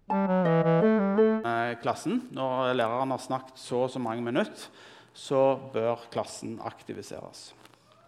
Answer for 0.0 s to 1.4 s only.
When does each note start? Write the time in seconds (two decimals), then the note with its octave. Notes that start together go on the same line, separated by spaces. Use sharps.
0.10 G3 A5
0.27 F#3
0.45 E3 D#5
0.64 E3
0.81 A3 A4
0.99 G3
1.17 A3 A4